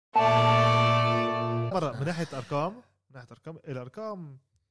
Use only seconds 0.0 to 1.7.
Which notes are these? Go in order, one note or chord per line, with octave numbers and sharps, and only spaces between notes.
A#2 A3 D5 A5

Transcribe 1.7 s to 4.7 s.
مره من ناحية أرقام من ناحية أرقام الأرقام